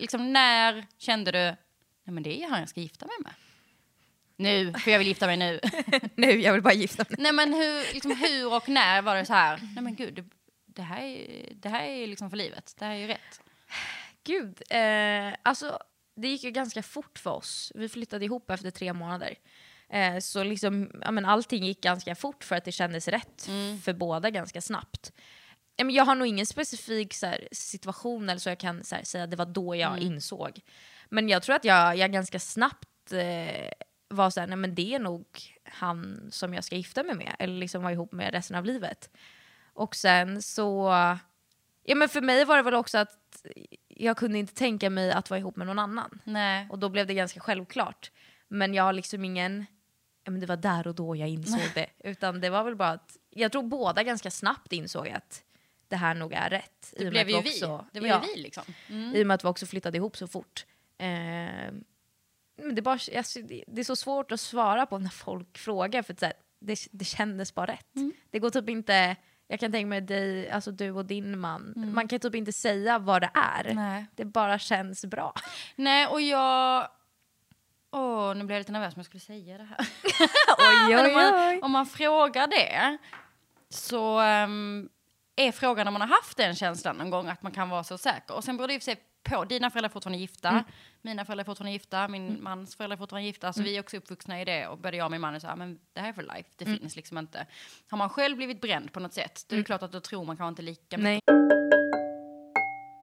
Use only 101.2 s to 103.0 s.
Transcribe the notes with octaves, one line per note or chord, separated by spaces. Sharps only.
D4 A#4 C#5 D5
D5
D5
F#5
G5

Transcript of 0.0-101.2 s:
Liksom när kände du, nej men det är han jag ska gifta mig med. Nu, för jag vill gifta mig nu. nu, jag vill bara gifta mig. nej men hur, liksom, hur och när var det så här, nej men gud, det, det här är, det här är liksom för livet. Det här är ju rätt. Gud, eh, alltså det gick ju ganska fort för oss. Vi flyttade ihop efter tre månader. Eh, så liksom, ja, men allting gick ganska fort för att det kändes rätt för båda ganska snabbt. Jag har nog ingen specifik så här, situation eller så jag kan så här, säga att det var då jag insåg. Men jag tror att jag, jag ganska snabbt eh, var så här, nej men det är nog han som jag ska gifta mig med. Eller liksom vara ihop med resten av livet. Och sen så Ja men för mig var det väl också att jag kunde inte tänka mig att vara ihop med någon annan. Nej. Och då blev det ganska självklart. Men jag har liksom ingen, men det var där och då jag insåg det. Utan det var väl bara att, jag tror båda ganska snabbt insåg att det här nog är rätt. Det blev ju vi. också- Det var ja, ju vi liksom. I och med att vi också flyttade ihop så fort. Eh, men det, är bara, alltså, det, det är så svårt att svara på när folk frågar för att, här, det, det kändes bara rätt. Mm. Det går typ inte, jag kan tänka mig dig, alltså du och din man, Mm. man kan typ inte säga vad det är. Nej. Det bara känns bra. Nej, och jag... Åh, nu blev jag lite nervös om jag skulle säga det här. oj, Men om, man, om man frågar det så ehm, är frågan om man har haft den känslan någon gång att man kan vara så säker. Och sen beror det för sig på. Dina föräldrar är fortfarande gifta, Mm. mina föräldrar är fortfarande gifta, min mans föräldrar är fortfarande gifta. Så vi är också uppvuxna i det. Och både jag och min man är så här, men det här är för life, det Mm. finns liksom inte. Har man själv blivit bränd på något sätt, då är det klart att då tror man kanske inte lika mycket Nej.